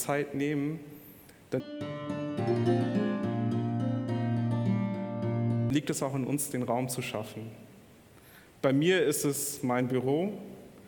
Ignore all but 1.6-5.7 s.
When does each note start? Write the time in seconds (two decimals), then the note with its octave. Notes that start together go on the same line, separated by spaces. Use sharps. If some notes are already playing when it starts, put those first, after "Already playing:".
Already playing: D4
1.81 D3
2.09 D4
2.37 A#2 G4
2.47 F4
2.56 D#4
2.66 C4 F4
2.81 D4
2.95 G#3
3.23 A#2
3.51 A#2
3.80 C4
4.08 A#2 D#4
4.36 D4
4.51 D4
4.65 G3
4.94 A#2
5.22 A#2
5.50 D4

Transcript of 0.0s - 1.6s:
Zeit nehmen, dann